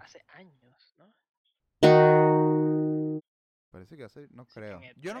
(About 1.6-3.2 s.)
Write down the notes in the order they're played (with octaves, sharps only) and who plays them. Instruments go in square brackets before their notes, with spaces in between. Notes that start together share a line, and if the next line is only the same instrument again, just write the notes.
[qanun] D#3 D#4 F#4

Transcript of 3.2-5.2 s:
Parece que hace, no Sí, creo. Yo no